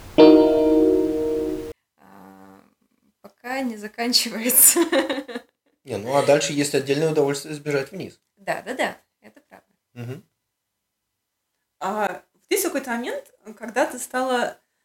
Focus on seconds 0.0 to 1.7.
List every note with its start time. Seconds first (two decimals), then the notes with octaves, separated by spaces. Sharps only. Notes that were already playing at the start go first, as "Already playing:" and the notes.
0.18 D#4 E4 F#4 A#4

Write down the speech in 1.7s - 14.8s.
а, пока не заканчивается. Не, ну а дальше есть отдельное удовольствие сбежать вниз. Да, да, да, это правда. Мгм. А здесь какой-то момент, когда ты стала,